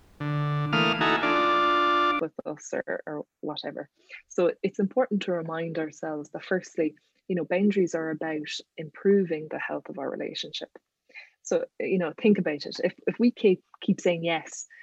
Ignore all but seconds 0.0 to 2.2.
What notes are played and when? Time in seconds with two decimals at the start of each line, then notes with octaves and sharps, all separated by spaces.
0.20 D3
0.73 E3 A3 A#3 F5 D#6 F6
1.01 D#4 E4 F#4 A4 G#5 A#5
1.23 D4 F4 D5